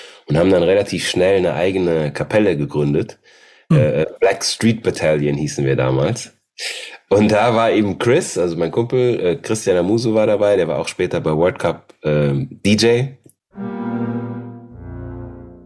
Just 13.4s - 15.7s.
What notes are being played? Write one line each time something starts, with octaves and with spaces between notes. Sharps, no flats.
A#2 G3 A#3 B3
A#1 F2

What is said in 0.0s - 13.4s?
und haben dann relativ schnell eine eigene Kapelle gegründet. Mhm. Äh, Black Street Battalion hießen wir damals. Und da war eben Chris, also mein Kumpel, äh, Christian Amuso war dabei, der war auch später bei World Cup äh, DJ